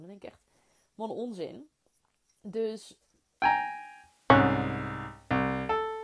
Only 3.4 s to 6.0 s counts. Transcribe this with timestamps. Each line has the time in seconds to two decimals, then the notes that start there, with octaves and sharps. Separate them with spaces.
3.42 G5 G#5 A#5
4.30 C2 G#2 C#4 F#6
5.31 C2
5.69 A4